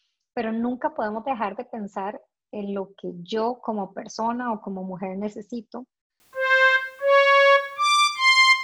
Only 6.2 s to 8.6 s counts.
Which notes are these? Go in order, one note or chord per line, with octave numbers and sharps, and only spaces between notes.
C5
C#5
D6
C6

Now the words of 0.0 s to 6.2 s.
pero nunca podemos dejar de pensar en lo que yo como persona o como mujer necesito